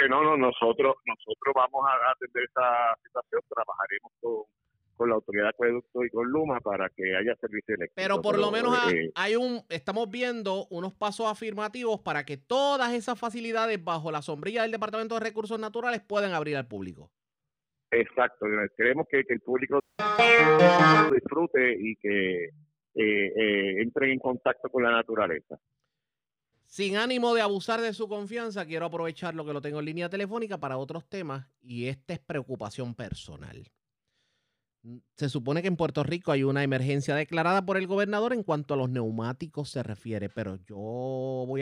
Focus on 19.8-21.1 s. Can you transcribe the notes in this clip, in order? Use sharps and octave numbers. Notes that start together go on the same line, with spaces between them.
G#3
A#3
D#3
F3
D#3
G#3